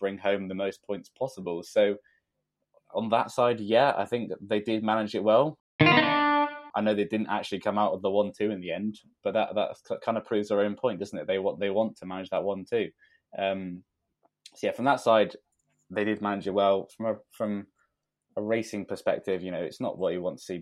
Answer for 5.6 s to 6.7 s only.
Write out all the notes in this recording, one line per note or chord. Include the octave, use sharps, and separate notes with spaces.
D#3
F4
B3
D#4
D4